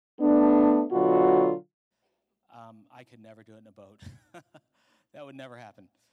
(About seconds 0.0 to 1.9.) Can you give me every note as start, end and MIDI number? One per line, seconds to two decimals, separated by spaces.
0.20 0.84 57
0.20 0.84 59
0.20 0.84 62
0.92 1.53 47
0.92 1.53 50
0.92 1.53 54
0.92 1.53 65
0.92 1.53 66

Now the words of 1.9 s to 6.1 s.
Um, I could never do it in a boat. that would never happen.